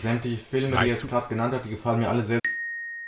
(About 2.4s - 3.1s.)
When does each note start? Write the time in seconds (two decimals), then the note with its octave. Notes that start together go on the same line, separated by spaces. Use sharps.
2.45 A#6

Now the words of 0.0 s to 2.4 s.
sämtliche Filme, weißt die ich jetzt gerade genannt habe, die gefallen mir alle sehr,